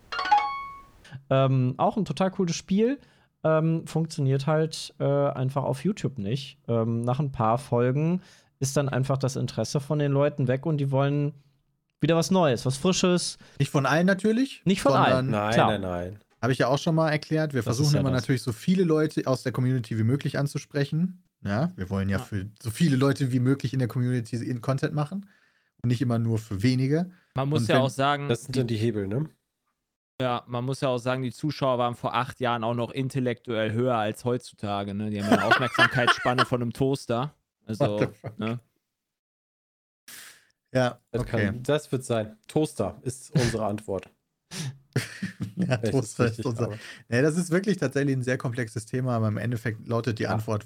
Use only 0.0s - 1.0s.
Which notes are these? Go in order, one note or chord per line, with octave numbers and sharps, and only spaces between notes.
F6
C#6
F#6
G#5
C#6